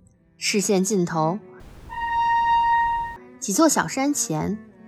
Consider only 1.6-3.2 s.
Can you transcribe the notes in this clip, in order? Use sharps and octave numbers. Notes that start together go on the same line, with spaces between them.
A#5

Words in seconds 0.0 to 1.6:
视线尽头，